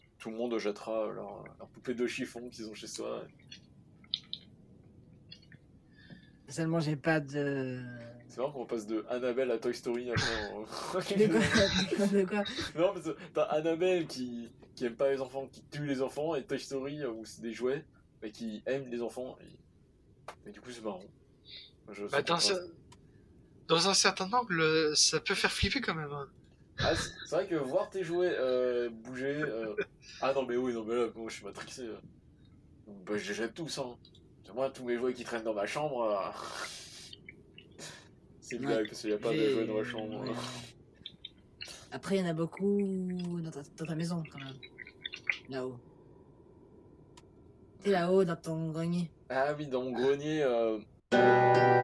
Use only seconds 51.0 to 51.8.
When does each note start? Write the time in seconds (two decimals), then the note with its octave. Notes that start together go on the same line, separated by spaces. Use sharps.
51.12 B2 G3 B3 B4
51.55 G4